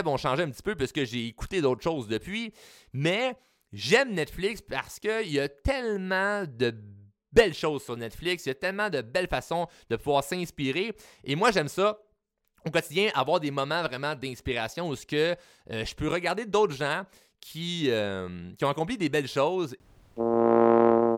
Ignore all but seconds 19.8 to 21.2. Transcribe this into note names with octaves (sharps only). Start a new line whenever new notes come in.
A#2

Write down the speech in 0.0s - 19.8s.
vont changer un petit peu parce que j'ai écouté d'autres choses depuis. Mais j'aime Netflix parce qu'il y a tellement de belles choses sur Netflix. Il y a tellement de belles façons de pouvoir s'inspirer. Et moi, j'aime ça au quotidien, avoir des moments vraiment d'inspiration où ce que euh, je peux regarder d'autres gens qui, euh, qui, ont accompli des belles choses